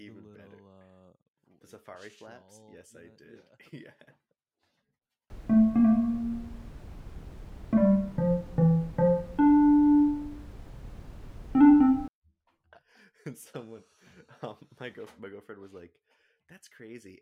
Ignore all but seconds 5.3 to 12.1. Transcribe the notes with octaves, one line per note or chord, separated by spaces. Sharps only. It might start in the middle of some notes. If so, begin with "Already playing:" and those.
A3
A#3
A3
A#3
A3
G3
F3
E3
F3
D4
C4
D4
C4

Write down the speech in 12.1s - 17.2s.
and someone, um, my girl, my girlfriend was like, "That's crazy,"